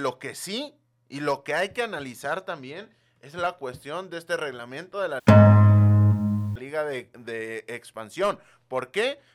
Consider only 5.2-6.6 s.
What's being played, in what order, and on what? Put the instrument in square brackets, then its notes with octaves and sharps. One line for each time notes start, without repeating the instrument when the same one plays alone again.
[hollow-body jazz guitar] G#2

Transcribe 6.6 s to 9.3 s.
Liga de, de Expansión. ¿Por qué?